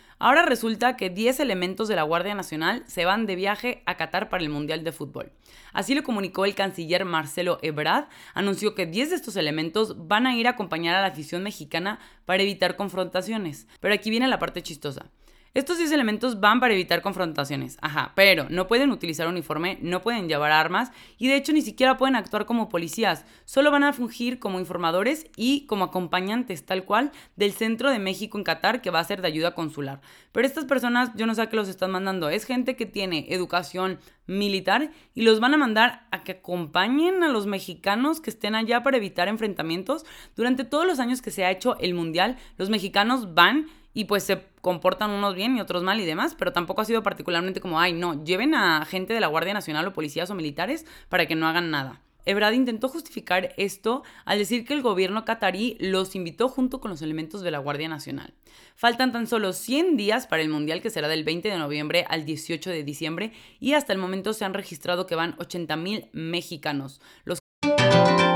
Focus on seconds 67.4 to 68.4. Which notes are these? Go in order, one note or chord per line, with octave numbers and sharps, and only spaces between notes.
D4
B2 G3 B3 D5 G5
F3 G4 B4
C4 B4
A#4 G5 A5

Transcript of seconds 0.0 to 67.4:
ahora resulta que 10 elementos de la Guardia Nacional se van de viaje a Qatar para el Mundial de Fútbol. Así lo comunicó el canciller Marcelo Ebrard, anunció que 10 de estos elementos van a ir a acompañar a la afición mexicana para evitar confrontaciones. Pero aquí viene la parte chistosa. Estos 10 elementos van para evitar confrontaciones, ajá, pero no pueden utilizar uniforme, no pueden llevar armas y de hecho ni siquiera pueden actuar como policías, solo van a fungir como informadores y como acompañantes tal cual del Centro de México en Qatar que va a ser de ayuda consular. Pero estas personas yo no sé a qué los están mandando, es gente que tiene educación militar y los van a mandar a que acompañen a los mexicanos que estén allá para evitar enfrentamientos. Durante todos los años que se ha hecho el Mundial, los mexicanos van y pues se comportan unos bien y otros mal y demás, pero tampoco ha sido particularmente como, ay, no, lleven a gente de la Guardia Nacional o policías o militares para que no hagan nada. Ebrard intentó justificar esto al decir que el gobierno catarí los invitó junto con los elementos de la Guardia Nacional. Faltan tan solo 100 días para el Mundial que será del 20 de noviembre al 18 de diciembre y hasta el momento se han registrado que van 80.000 mexicanos, los